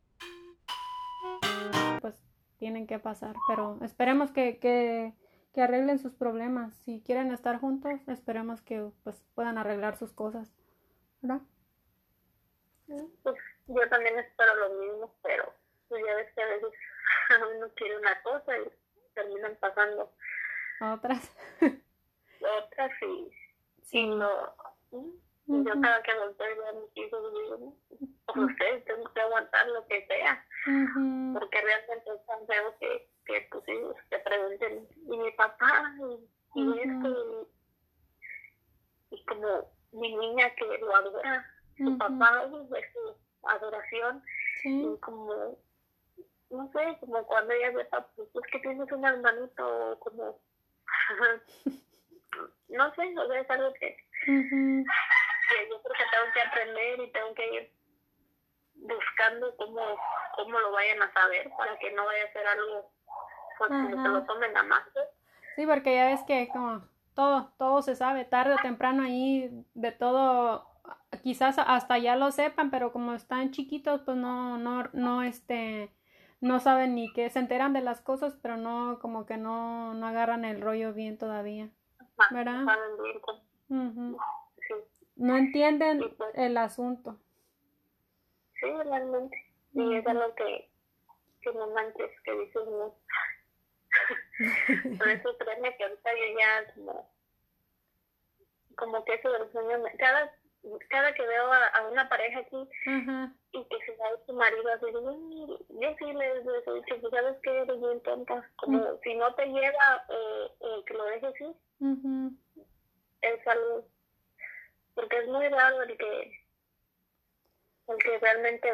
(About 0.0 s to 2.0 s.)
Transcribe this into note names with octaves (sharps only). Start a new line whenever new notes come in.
F4
B5
F#4
G#3 G4 G#4
B2 G3 D#4 A#4 C6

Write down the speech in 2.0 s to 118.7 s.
pues tienen que pasar. Pero esperemos que, que, que arreglen sus problemas. Si quieren estar juntos, esperemos que pues puedan arreglar sus cosas. ¿Verdad? Pues yo también espero lo mismo, pero pues, ya ves que a veces uno quiere una cosa y terminan pasando otras. Otras sí. Sí, no. Yo cada que volteo a mis hijos digo, por ustedes tengo que aguantar lo que sea. Porque realmente es tan feo que, que tus hijos te pregunten, y mi papá, y, esto, y, como mi niña que lo adora, su papá, es su adoración, y como no sé, como cuando ella ve, pues es que tienes un hermanito como no sé, o sea, es algo que, que yo creo que tengo que aprender y tengo que ir buscando cómo, cómo lo vayan a saber para que no vaya a ser algo pues, que lo tomen a más. Sí, porque ya ves que como todo, todo se sabe, tarde o temprano ahí de todo, quizás hasta ya lo sepan, pero como están chiquitos, pues no, no, no, este, no saben ni qué, se enteran de las cosas, pero no, como que no, no agarran el rollo bien todavía. ¿Verdad? No entienden pues el asunto. Sí, realmente. Y es lo que, que no manches, que dices no. Por eso créeme que ahorita yo ya como, como que eso del sueño, cada cada que veo a, una pareja aquí y que se va su marido así, yo sí les, he dicho, pues sabes que eres bien tonta, como si no te lleva eh, eh, que lo dejes así, es algo, porque es muy raro el que el que realmente